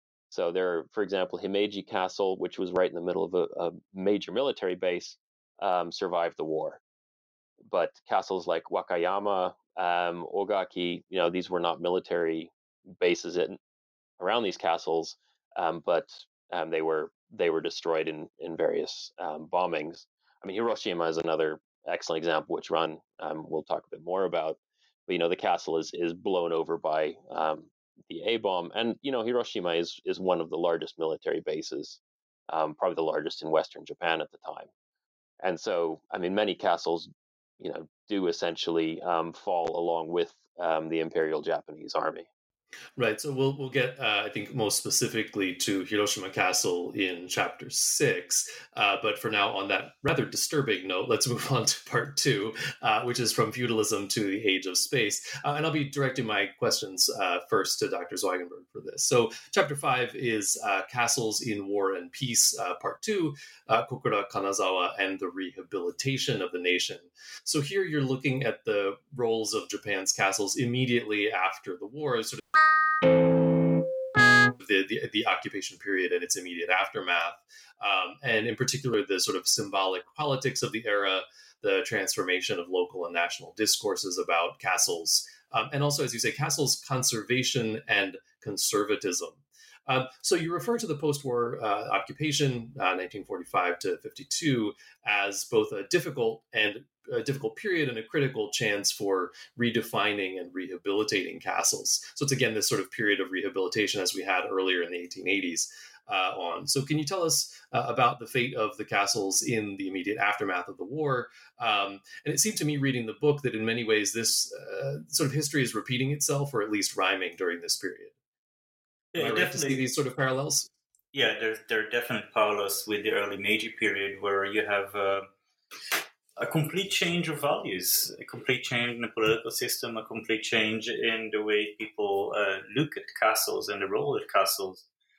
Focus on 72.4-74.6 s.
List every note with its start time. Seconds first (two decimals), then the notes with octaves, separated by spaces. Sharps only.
72.54 D#6 G6 A#6
73.03 E3 C4 A4 C5
74.16 B2 B3 G#4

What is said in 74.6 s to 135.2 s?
of the the, the, occupation period and its immediate aftermath, um, and in particular the sort of symbolic politics of the era, the transformation of local and national discourses about castles, um, and also, as you say, castles' conservation and conservatism. Um, so you refer to the post-war uh, occupation, uh, 1945 to 52, as both a difficult and a difficult period and a critical chance for redefining and rehabilitating castles. So it's again this sort of period of rehabilitation as we had earlier in the 1880s. Uh, on. So, can you tell us uh, about the fate of the castles in the immediate aftermath of the war? Um, and it seemed to me, reading the book, that in many ways this uh, sort of history is repeating itself, or at least rhyming during this period. Yeah, Am I right to see these sort of parallels? Yeah, there, there are definite parallels with the early Meiji period, where you have uh, a complete change of values, a complete change in the political system, a complete change in the way people uh, look at castles and the role that castles